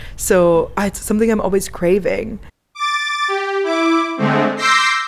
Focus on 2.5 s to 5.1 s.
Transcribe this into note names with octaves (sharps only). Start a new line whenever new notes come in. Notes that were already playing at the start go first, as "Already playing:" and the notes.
D6 A6
G4
E4 D6
D3 G#3 A3 C4
C6 D6 E6 G6 A#6 C7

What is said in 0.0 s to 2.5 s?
So I, it's something I'm always craving.